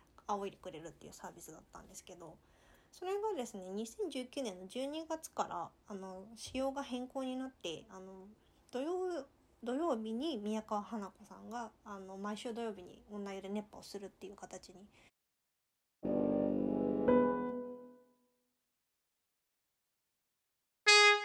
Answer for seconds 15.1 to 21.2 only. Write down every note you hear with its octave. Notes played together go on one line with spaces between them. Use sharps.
G1 B2 D#3 D5
E3 G#3
B3 B4
G#4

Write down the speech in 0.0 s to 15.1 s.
仰いでくれるっていうサービスだったんですけど それがですね2019年の12月からあの仕様が変更になってあの 土曜土曜日に宮川花子さんがあの毎週土曜日にオンラインで熱波をするっていう形に